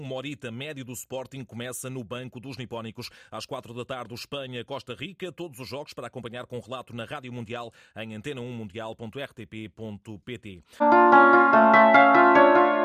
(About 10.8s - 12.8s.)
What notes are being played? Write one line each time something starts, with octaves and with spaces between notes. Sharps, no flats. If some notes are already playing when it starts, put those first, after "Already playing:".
Already playing: A#3 D4
F4
C#4
F4
A3
A3 E5
C#4 F5
F4 E5
D4 C#5
F4